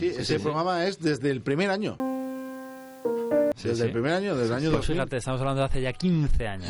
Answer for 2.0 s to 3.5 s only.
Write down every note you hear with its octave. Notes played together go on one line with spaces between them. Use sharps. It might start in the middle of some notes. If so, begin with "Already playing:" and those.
Already playing: C4
A#3
D4